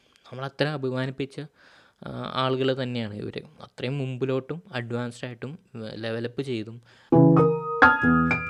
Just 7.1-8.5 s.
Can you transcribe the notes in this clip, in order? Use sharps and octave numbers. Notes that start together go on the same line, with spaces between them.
C#3 E3
A#4 D#6
A5 D#6 F6 G#6
E2
D7